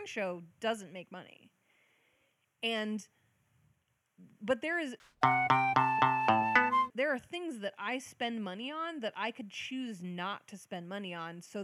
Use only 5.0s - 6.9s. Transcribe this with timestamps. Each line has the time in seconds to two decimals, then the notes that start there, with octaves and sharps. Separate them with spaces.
5.23 C3 F#5
5.50 C3 G5
5.76 C3 A5
6.02 C3
6.28 A2
6.56 B3
6.71 C6